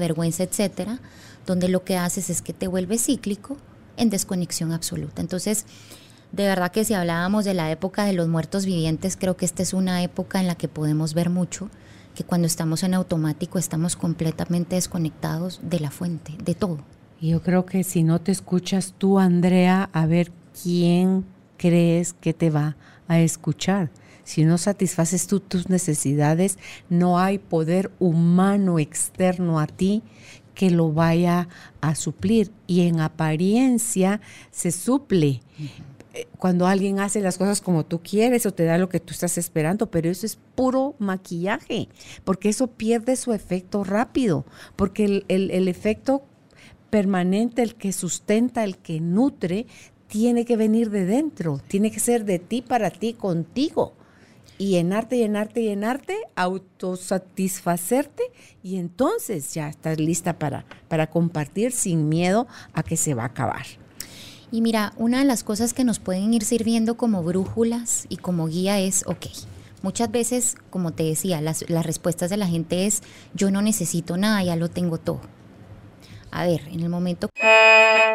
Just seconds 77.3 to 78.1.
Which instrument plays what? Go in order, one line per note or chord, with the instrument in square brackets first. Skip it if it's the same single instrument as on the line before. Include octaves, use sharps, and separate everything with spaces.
[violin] A3 D#7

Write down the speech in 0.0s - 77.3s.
vergüenza, etcétera, donde lo que haces es que te vuelves cíclico en desconexión absoluta. Entonces, de verdad que si hablábamos de la época de los muertos vivientes, creo que esta es una época en la que podemos ver mucho que cuando estamos en automático estamos completamente desconectados de la fuente, de todo. Yo creo que si no te escuchas tú, Andrea, a ver ¿quién crees que te va a escuchar? Si no satisfaces tú tus necesidades, no hay poder humano externo a ti que lo vaya a suplir. Y en apariencia se suple. Eh, cuando alguien hace las cosas como tú quieres o te da lo que tú estás esperando, pero eso es puro maquillaje, porque eso pierde su efecto rápido, porque el, el efecto permanente, el que sustenta, el que nutre, tiene que venir de dentro, tiene que ser de ti para ti, contigo. Y llenarte, llenarte, llenarte, autosatisfacerte y entonces ya estás lista para, para compartir sin miedo a que se va a acabar. Y mira, una de las cosas que nos pueden ir sirviendo como brújulas y como guía es, ok, muchas veces, como te decía, las, las respuestas de la gente es, yo no necesito nada, ya lo tengo todo. A ver, en el momento